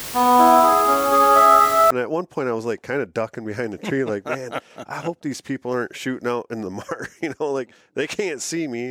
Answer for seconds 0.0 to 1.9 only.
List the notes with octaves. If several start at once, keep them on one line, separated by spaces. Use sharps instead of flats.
B3
E4
G#4
C#4
G#4
E5
E5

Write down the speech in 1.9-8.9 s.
And at one point, I was like kind of ducking behind the tree, like, man, I hope these people aren't shooting out in the marsh. You know, like they can't see me.